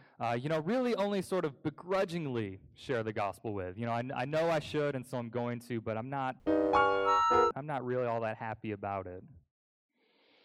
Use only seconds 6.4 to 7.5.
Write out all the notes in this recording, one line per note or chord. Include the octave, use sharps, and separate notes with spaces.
G2 D#4
G#5 C#6 F6
A#5 E6
B3 F4 G#4 A#4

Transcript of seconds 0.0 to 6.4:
uh, you know, really only sort of begrudgingly share the gospel with. You know, I, I know I should, and so I'm going to, but I'm not,